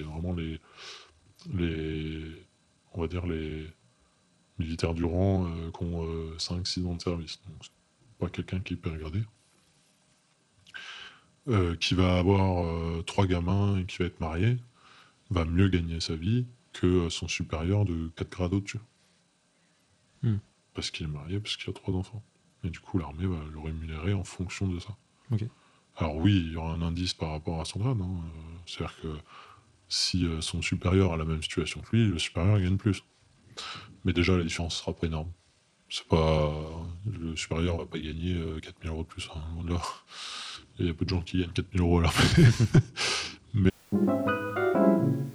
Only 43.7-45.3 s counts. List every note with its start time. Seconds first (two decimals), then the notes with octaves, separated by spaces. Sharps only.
43.92 G#2 G3 G#3 F4
44.08 C4 C#4 E5
44.26 G#2 B4 D#6 F#6
44.56 E4 F#4 G4 D5 F5 F#5
44.74 F3 G3 G#3 C4 C#4 E4
44.99 A#2 C#3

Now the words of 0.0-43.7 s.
vraiment les, les, on va dire les militaires du rang euh, qui ont 5-6 ans de service. Donc, c'est pas quelqu'un qui est hyper gradé. Euh, qui va avoir euh, trois gamins et qui va être marié, va mieux gagner sa vie que son supérieur de 4 grades au-dessus. Hmm. Parce qu'il est marié, parce qu'il a trois enfants. Et du coup, l'armée va le rémunérer en fonction de ça. Alors oui, il y aura un indice par rapport à son grade. hein. Euh, C'est-à-dire que si euh, son supérieur a la même situation que lui, le supérieur gagne plus. Mais déjà, la différence sera pas énorme. C'est pas le supérieur va pas gagner euh, 4000 euros de plus. hein, là. Il y a peu de gens qui gagnent 4000 euros à l'armée. mais